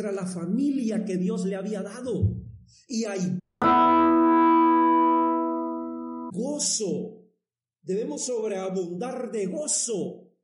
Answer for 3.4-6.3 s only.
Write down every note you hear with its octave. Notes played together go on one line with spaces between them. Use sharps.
B3 E4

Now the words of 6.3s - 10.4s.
gozo. Debemos sobreabundar de gozo